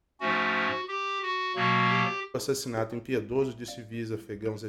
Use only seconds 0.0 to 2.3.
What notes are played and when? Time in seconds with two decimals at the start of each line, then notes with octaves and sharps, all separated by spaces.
0.20 G#2 F3 A3 C#4 F#4
0.88 G4
1.23 F#4
1.55 B2 F#3 A#3 F#4
1.89 G4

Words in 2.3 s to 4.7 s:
assassinato impiedoso de civis afegãos é